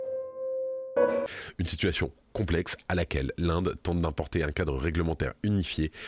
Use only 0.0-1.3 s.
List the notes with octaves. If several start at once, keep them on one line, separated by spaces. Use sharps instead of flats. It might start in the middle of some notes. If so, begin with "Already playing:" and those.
Already playing: C5
B4 C#5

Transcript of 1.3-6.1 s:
Une situation complexe à laquelle l'Inde tente d'importer un cadre réglementaire unifié